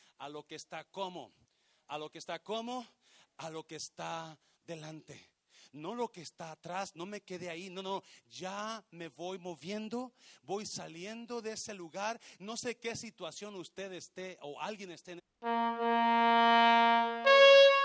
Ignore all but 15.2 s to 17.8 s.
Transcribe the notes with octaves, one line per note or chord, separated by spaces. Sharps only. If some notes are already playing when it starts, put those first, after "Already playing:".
A#3
A#3
C#5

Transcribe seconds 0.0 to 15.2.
a lo que está como, a lo que está como, a lo que está delante no lo que está atrás, no me quede ahí, no, no, ya me voy moviendo, voy saliendo de ese lugar, no sé qué situación usted esté o alguien esté en